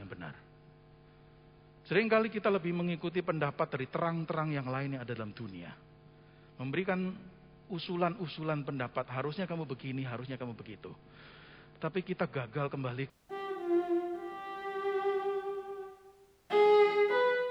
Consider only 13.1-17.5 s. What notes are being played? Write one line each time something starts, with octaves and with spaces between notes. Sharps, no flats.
G4
F4
G4
G#4
B4